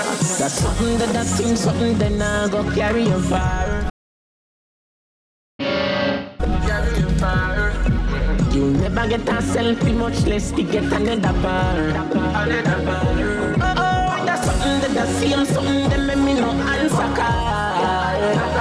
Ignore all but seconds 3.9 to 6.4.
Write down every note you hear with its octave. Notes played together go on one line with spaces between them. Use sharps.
C#3 G3